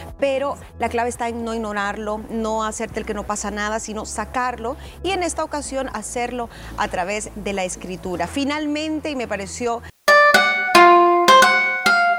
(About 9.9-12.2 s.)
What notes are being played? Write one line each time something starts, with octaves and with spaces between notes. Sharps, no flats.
D5
F#5
F4
C5
F#5
F5